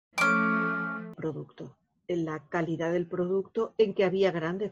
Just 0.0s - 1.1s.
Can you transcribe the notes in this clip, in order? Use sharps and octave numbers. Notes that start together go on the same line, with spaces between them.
F3 A3 C#4 D6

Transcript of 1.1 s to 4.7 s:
producto, en la calidad del producto, en que había grandes